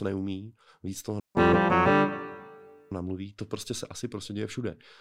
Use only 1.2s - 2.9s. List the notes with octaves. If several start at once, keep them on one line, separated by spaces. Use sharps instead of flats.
F2 G3
F3 G3
F2 F#3
D3 G3